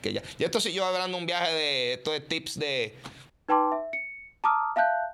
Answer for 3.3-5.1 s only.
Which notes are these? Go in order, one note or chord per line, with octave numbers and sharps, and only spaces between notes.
D#4 B4 G5 A5 C6 D6
E5
C#7
A5 A#5 D6 D#6 F6
E5 F5 A5 F#6 G6